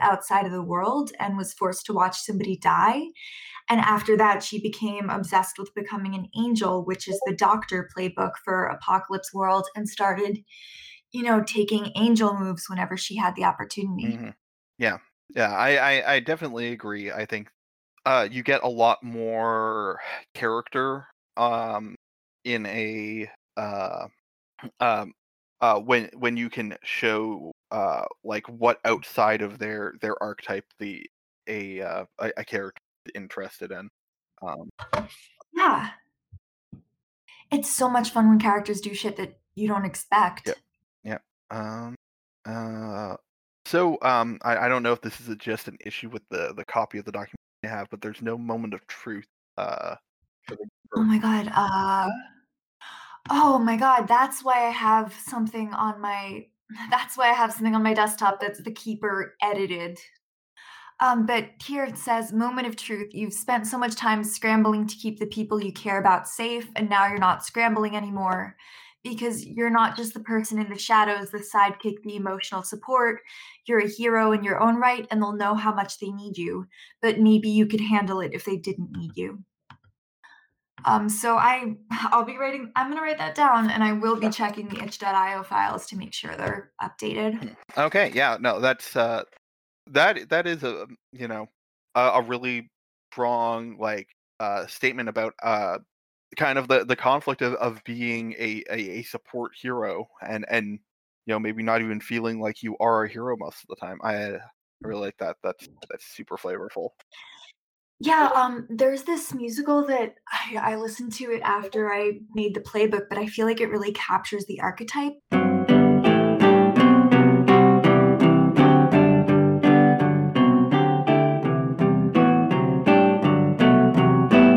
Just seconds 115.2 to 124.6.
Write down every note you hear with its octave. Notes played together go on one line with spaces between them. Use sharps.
G2 F#3 C4
F#2 D3 G3 B3
A2 E3 A3 E4 G4
A2 G3 D4 G4
B2 F#3 C4
C3 F#3 B3
C3 G3 C4 F#4
E2 C3 E3 G3
C2 C3 E3
D2 D3 F#3 C4 G4
F#2 D3 G3 D4
G2 D3 G3
D3 G3 B3 D4
G2 D3 F#3
C2 B2 F#3 C4
D3 F#3 C4 G4
D3 A3 E4 G4
D2 C3 E3
E2 C3 G3
A2 E3 B3 F#4
D2 C3 F#3 C4
A2 G3 D4 G4
G2 D3 F#3
C2 B2 F#3 A3
E2 C3 F#3
A2 G3 B3 E4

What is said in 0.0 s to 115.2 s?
outside of the world and was forced to watch somebody die. And after that, she became obsessed with becoming an angel, which is the doctor playbook for Apocalypse World, and started, you know, taking angel moves whenever she had the opportunity. hmm yeah. Yeah I, I i definitely agree. I think uh you get a lot more character um in a uh um uh when when you can show uh like what outside of their their archetype the a uh a, a character interested in um Yeah. It's so much fun when characters do shit that you don't expect. Yeah. Um. Uh. So, um, I, I don't know if this is a, just an issue with the the copy of the document I have, but there's no moment of truth. Uh. For the, Oh my god. Uh Oh my god, that's why I have something on my that's why I have something on my desktop that's the keeper edited. Um, but here it says, moment of truth. You've spent so much time scrambling to keep the people you care about safe, and now you're not scrambling anymore because you're not just the person in the shadows, the sidekick, the emotional support. You're a hero in your own right, and they'll know how much they need you. But maybe you could handle it if they didn't need you. Um, so I, I'll be writing. I'm gonna write that down, and I will be checking the itch.io files to make sure they're updated. okay. Yeah. No. That's uh. That that is a you know a, a really strong like uh statement about uh kind of the the conflict of, of being a, a a support hero and and you know maybe not even feeling like you are a hero most of the time. I I really like that. That's that's super flavorful. Yeah, um, there's this musical that I, I listened to it after I made the playbook, but I feel like it really captures the archetype.